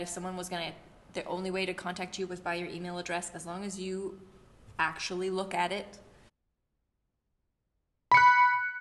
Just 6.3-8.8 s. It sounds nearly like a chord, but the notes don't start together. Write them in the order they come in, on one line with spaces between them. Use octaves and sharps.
B5 C#7 F#6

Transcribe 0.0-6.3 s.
if someone was going to the only way to contact you was by your email address as long as you actually look at it,